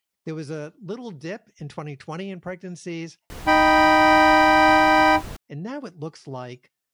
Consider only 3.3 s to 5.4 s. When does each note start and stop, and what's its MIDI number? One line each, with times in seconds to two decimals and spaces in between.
3.47 5.15 63
3.47 5.15 79
3.47 5.15 83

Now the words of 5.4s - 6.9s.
and now it looks like